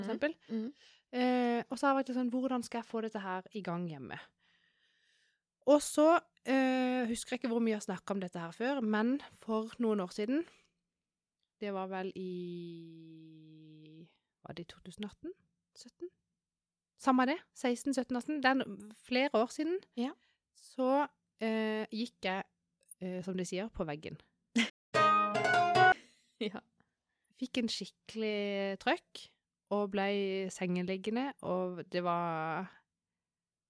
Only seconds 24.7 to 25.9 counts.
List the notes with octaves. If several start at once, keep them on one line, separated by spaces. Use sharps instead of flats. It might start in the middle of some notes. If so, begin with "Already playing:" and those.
G#3 D#4 D#5
G#3 F5
F#5
F4 F5
G#3 F#4 F#5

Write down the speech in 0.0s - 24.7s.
for eksempel. Mhm. Eh, og så har jeg vært litt sånn, hvordan skal jeg få dette her i gang hjemme? Og så eh, husker jeg ikke hvor mye jeg har snakket om dette her før, men for noen år siden, det var vel i, var det i 2018? 17? Samme det, 16, 17, 18, det er flere år siden, Ja. så eh, gikk jeg, eh, som de sier, på veggen.